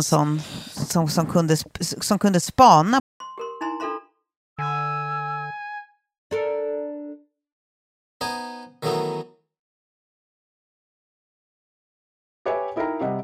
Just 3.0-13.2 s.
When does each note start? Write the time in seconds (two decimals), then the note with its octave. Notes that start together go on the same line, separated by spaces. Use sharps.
3.20 C6
3.38 G4 A#4 C6
3.61 D#4 E4 G#5 A#5 C6
3.80 D4 F4 A4 F5 A#5 C6
4.58 D3 G#5 E6
6.31 D4 A4 A#4
8.21 B3 D#4 C5 G#5
8.83 D#3 E3 F#3 A3 B3 D#4
12.45 G4 B4 C#5 E5 G5 G#5
12.76 D#4 E4 A#4 D#5 G5 A#5
13.01 C3 G3 D#5 F#5